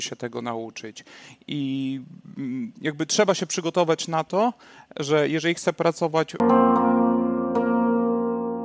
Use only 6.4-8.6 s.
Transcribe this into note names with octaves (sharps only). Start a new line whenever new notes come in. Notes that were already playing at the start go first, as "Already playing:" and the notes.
Already playing: F#2 F3 A#3
C4
A#3
A#3